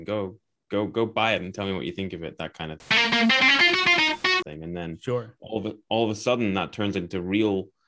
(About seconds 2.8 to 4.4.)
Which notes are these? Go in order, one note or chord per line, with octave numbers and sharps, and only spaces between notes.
A3
A#3
A#3
C4
C4
C#4
F4
F#4
F4
D#4
F#4